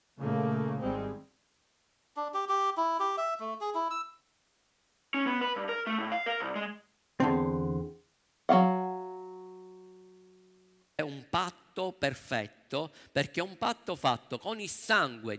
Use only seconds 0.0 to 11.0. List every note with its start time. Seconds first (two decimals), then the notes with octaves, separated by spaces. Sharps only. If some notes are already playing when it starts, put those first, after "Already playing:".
0.18 A#2 C#3 A3 A#3
0.80 G#1 G3 G#3 C4
2.17 D4
2.34 G4
2.49 G4
2.77 E4
2.99 G4
3.18 E5
3.40 A3
3.61 G#4
3.75 E4
3.91 E6
5.14 C#4
5.27 B3
5.41 B4
5.56 G2
5.69 A#4
5.87 A3
5.99 A2
6.12 F5
6.26 A#4
6.40 C2
6.55 G#3
7.20 E2 D3 C4
8.49 F#3 F4 F5 F#5